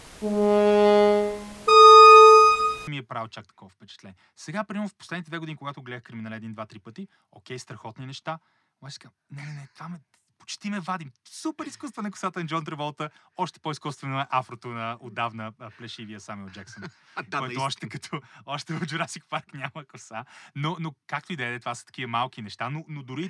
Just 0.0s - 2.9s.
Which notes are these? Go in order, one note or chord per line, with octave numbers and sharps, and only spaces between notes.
G#3
A4 D#6